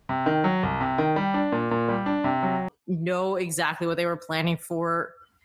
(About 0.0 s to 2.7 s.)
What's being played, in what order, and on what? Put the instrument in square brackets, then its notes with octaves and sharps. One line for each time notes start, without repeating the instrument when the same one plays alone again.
[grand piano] C3
D#3
F#3
C2
C3
D#3
G3
D4
A#2
A#2
G3
D4
C3
F#3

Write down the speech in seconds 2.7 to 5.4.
know exactly what they were planning for